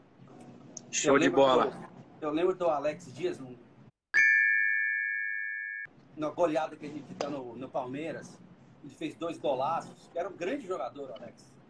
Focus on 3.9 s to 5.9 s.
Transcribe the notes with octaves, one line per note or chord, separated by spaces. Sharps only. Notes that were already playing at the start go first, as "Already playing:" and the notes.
G#6 A6 C#7 D7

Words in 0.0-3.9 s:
Show de bola. Eu lembro do Alex Dias, no,